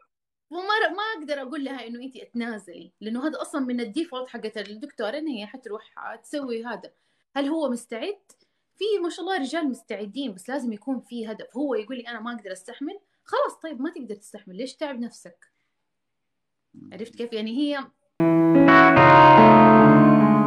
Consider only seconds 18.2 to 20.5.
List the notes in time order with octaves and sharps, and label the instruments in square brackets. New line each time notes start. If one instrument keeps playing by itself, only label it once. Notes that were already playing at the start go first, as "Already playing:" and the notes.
Already playing: [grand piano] E3
C#4
[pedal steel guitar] E4 F#4
[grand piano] C#3 [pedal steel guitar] D#4 F4
[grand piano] A3
D3
G#3